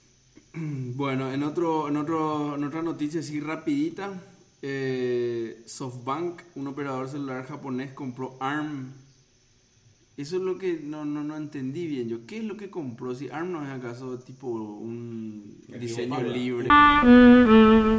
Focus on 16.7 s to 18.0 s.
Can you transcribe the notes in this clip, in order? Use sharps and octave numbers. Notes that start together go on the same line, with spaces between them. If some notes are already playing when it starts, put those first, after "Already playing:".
Already playing: D4
B3
A3